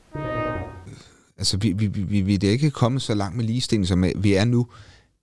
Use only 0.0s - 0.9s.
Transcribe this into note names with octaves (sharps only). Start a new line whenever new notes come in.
D3 D#4
B2
A#2
A#2
F#2